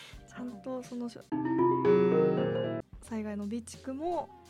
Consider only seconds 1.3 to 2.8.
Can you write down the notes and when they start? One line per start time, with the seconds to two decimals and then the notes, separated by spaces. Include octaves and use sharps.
1.32 C3 D#4
1.45 E4
1.58 C3 F4
1.71 G4
1.85 F#3 G#4
2.11 D#3 A#4
2.37 A#2 C5
2.55 C5
2.64 E4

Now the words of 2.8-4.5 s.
災害の備蓄も